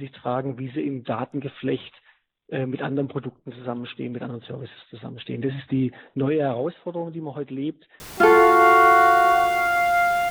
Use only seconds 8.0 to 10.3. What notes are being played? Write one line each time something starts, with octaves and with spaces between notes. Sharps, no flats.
F4 F#4 A4 F5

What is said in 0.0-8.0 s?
sich tragen, wie sie im Datengeflecht äh, mit anderen Produkten zusammenstehen, mit anderen Services zusammenstehen. Das ist die neue Herausforderung, die man heute lebt.